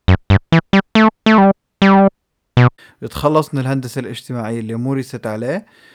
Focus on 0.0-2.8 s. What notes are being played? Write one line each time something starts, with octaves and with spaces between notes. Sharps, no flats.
F#2
G2
E3
G3
A3
A3
G3
G3
B2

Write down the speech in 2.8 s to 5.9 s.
يتخلص من الهندسة الاجتماعية اللي مورست عليه